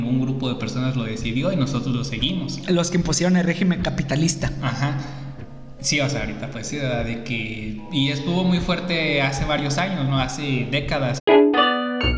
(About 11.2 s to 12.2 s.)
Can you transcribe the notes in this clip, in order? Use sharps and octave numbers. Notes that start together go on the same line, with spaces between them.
D4 E4 G#4
B3 D5
B1 F6 C#7